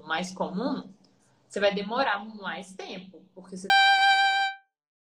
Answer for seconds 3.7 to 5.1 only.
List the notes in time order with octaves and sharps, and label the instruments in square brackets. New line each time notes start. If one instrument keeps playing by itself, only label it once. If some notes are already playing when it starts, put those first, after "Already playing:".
Already playing: [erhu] G5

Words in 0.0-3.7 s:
mais comum, você vai demorar mais tempo, porque você